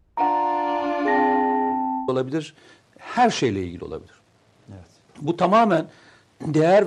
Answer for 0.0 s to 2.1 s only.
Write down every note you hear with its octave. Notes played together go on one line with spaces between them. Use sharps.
D4 F4 F#5 A#5
C4 G#4 G5 A5 A#6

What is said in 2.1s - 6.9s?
olabilir. Her şeyle ilgili olabilir. Evet. Bu tamamen değer